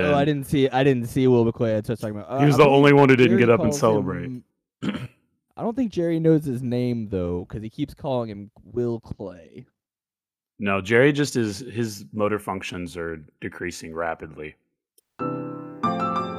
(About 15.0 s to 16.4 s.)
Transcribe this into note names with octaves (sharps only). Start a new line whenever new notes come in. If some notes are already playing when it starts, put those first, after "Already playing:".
C3 E3 B3 D4 E6
A2 F3 C4 D6
E6
D6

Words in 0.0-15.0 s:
Oh, I didn't see. I didn't see Will McClay. That's what I was talking about. he Uh, was I the believe only one who didn't Jerry get up and celebrate. him- I don't think Jerry knows his name though, because he keeps calling him Will Clay. No, Jerry just is his motor functions are decreasing rapidly.